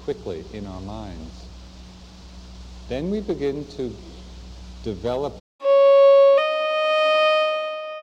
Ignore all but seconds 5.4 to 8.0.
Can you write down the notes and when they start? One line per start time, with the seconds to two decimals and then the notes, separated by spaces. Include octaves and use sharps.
5.62 C#5
6.37 D#5